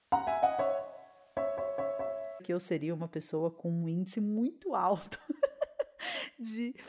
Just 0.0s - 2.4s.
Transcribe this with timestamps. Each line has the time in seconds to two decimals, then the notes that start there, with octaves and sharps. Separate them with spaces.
0.12 F#5 A#5
0.27 E5 G#5
0.42 D#5 F#5
0.59 C#5 E5
1.37 C#5 E5
1.57 C#5 E5
1.78 C#5 E5
1.99 C#5 E5